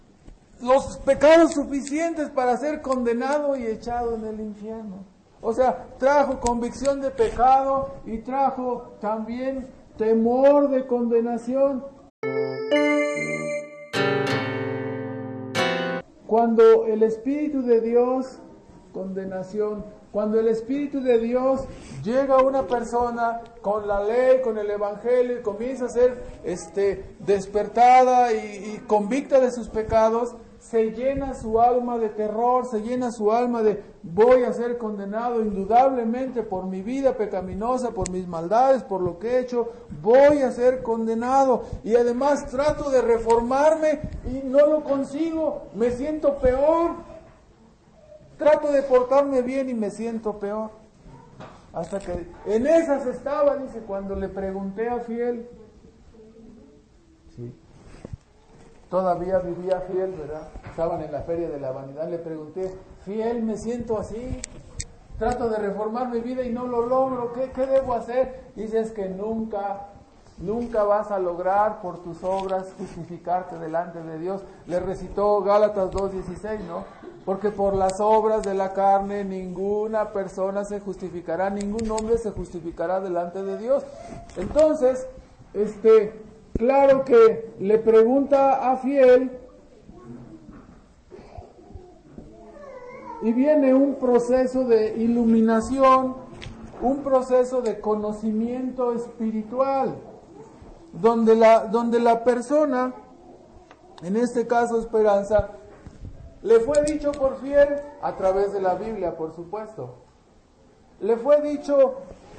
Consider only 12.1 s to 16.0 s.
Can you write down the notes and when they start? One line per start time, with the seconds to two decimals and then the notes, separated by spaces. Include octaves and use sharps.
12.23 C3 A4
12.71 D4 D5 C7
13.15 D#2
13.93 A#2 C#3 G3
14.27 A2 C3
15.55 F3 B3 C4 E4 F#4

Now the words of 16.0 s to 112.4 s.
Cuando el Espíritu de Dios, condenación, Cuando el Espíritu de Dios llega a una persona con la ley, con el Evangelio y comienza a ser este, despertada y, y convicta de sus pecados, se llena su alma de terror, se llena su alma de voy a ser condenado indudablemente por mi vida pecaminosa, por mis maldades, por lo que he hecho, voy a ser condenado y además trato de reformarme y no lo consigo, me siento peor, trato de portarme bien y me siento peor. Hasta que en esas estaba, dice, cuando le pregunté a Fiel, todavía vivía fiel, ¿verdad? Estaban en la feria de la vanidad, le pregunté, fiel, me siento así, trato de reformar mi vida y no lo logro, ¿qué, qué debo hacer? Dices que nunca, nunca vas a lograr por tus obras justificarte delante de Dios. Le recitó Gálatas 2.16, ¿no? Porque por las obras de la carne ninguna persona se justificará, ningún hombre se justificará delante de Dios. Entonces, este, claro que le pregunta a Fiel y viene un proceso de iluminación, un proceso de conocimiento espiritual, donde la, donde la persona, en este caso Esperanza, le fue dicho por fiel a través de la Biblia, por supuesto. Le fue dicho